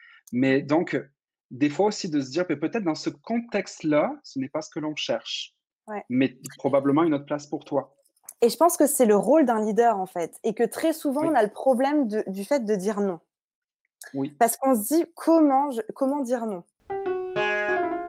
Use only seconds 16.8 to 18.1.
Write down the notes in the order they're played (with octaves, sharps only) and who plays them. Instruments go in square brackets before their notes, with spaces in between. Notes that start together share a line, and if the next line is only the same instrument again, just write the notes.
[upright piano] G4
F#4
[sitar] G#3 [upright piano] F#4
[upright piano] F#4
F4
E4
F4